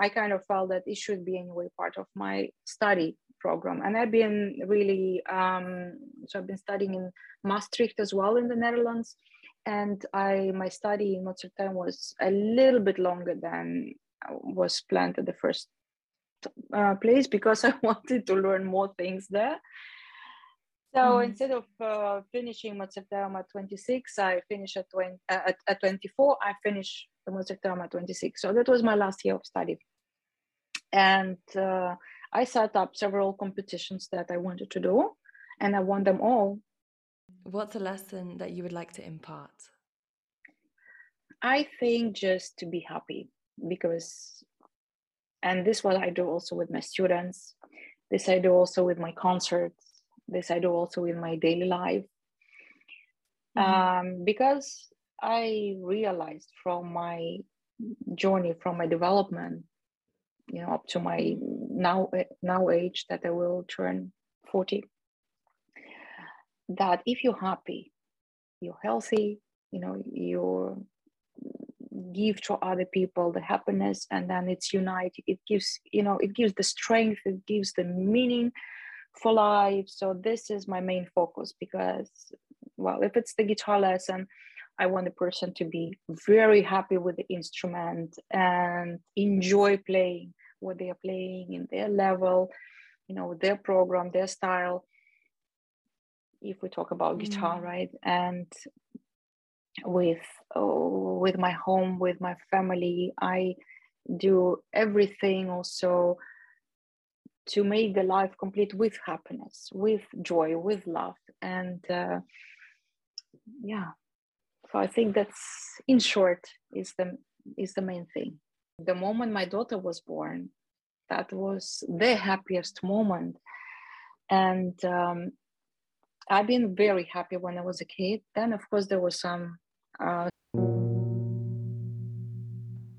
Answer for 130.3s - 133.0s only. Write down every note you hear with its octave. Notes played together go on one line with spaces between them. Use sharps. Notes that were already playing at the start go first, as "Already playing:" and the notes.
A#2 F#3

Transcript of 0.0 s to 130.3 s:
I kind of felt that it should be anyway part of my study program. And I've been really um, so I've been studying in Maastricht as well in the Netherlands, and I my study in Mozarteum was a little bit longer than was planned at the first uh, place because I wanted to learn more things there. So mm. instead of uh, finishing Mozarteum at 26, I finished at, 20, uh, at, at 24. I finished the Mozarteum at 26. So that was my last year of study. And uh, I set up several competitions that I wanted to do, and I won them all. What's a lesson that you would like to impart? I think just to be happy because, and this what I do also with my students. This I do also with my concerts this I do also in my daily life. Mm-hmm. Um, because I realized from my journey, from my development, you know, up to my now now age that I will turn 40, that if you're happy, you're healthy, you know, you give to other people the happiness and then it's unite it gives you know it gives the strength it gives the meaning for life. So this is my main focus because, well, if it's the guitar lesson, I want the person to be very happy with the instrument and enjoy playing what they are playing in their level, you know, their program, their style. If we talk about mm. guitar, right? And with oh, with my home, with my family, I do everything also to make the life complete with happiness with joy with love and uh, yeah so i think that's in short is the is the main thing. The moment my daughter was born that was the happiest moment. And um, i've been very happy when i was a kid. Then of course there was some uh,